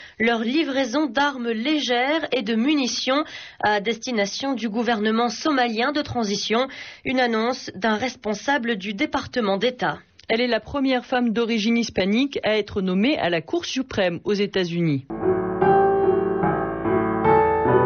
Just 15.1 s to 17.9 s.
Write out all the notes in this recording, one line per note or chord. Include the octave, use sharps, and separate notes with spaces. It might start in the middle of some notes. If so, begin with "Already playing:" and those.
Already playing: A1 A2
A2 F#3
A1 G4
A2 F#3
A1
A2 F#3
E2 A4
B2 G3 B3